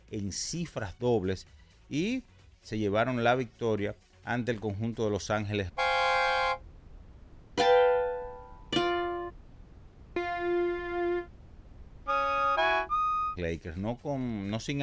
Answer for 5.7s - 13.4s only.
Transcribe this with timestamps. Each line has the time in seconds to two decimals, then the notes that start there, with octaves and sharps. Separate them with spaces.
5.78 C5 F5 G5 G#5 C6 C#6
7.58 B4 F5 G5 A5
8.72 F4 D5
10.16 F4
12.08 C#4 D#6
12.57 E4 F#4 G#5
12.91 D#6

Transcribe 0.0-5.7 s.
en cifras dobles y se llevaron la victoria ante el conjunto de Los Ángeles